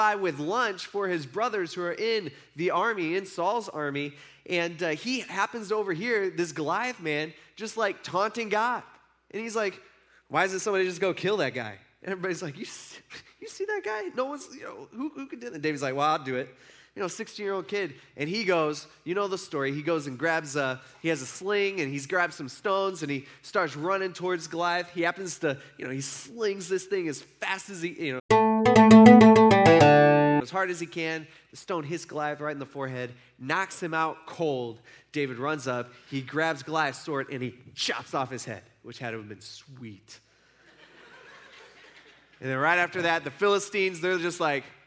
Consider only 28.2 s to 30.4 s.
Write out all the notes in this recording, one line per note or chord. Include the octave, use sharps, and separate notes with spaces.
A3
B3
A3
A3
B3
A3
A3
G3
E3
D3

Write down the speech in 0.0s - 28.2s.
by with lunch for his brothers who are in the army, in Saul's army. And uh, he happens to overhear this Goliath man just like taunting God. And he's like, why doesn't somebody just go kill that guy? And everybody's like, you, you see that guy? No one's, you know, who, who could do that? David's like, well, I'll do it. You know, 16 year old kid. And he goes, you know the story. He goes and grabs, a, he has a sling and he's grabbed some stones and he starts running towards Goliath. He happens to, you know, he slings this thing as fast as he, you know,